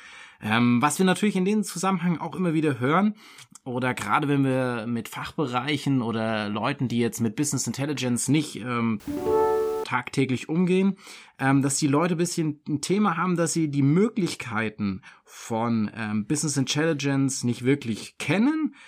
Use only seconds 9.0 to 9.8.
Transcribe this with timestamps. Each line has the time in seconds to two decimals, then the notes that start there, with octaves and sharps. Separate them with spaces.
9.08 D4
9.17 F#4
9.26 A4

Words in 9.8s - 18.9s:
tagtäglich umgehen, ähm, dass die Leute ein bisschen ein Thema haben, dass sie die Möglichkeiten von ähm, Business Intelligence nicht wirklich kennen.